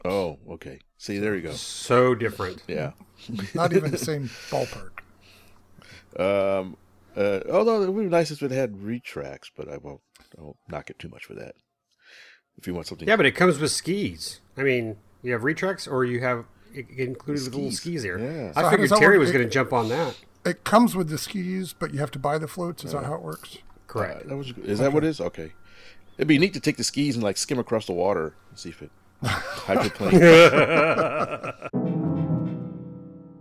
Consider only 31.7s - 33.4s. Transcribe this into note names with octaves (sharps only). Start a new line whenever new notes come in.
C3 F#3 A3 B3 D#4 A4
E3
D#3
F#2 D#3 E3 G3 C4
C3
B2
C3 F#3 B3 D#4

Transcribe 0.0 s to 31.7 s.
Oh, okay. See, there you go. So different. Yeah. Not even the same ballpark. Um, uh, although it would be nice if it had retracts, but I won't, I won't knock it too much for that. If you want something, Yeah, but it comes with skis. I mean, you have retracts, or you have it included with little Skis. skis here. Yeah. I how figured Terry was going to jump on that. It comes with the skis, but you have to buy the floats. Is that how it works? Correct. Uh, that was, is that what it is? Okay. It'd be neat to take the skis and like skim across the water and see if it hydroplane.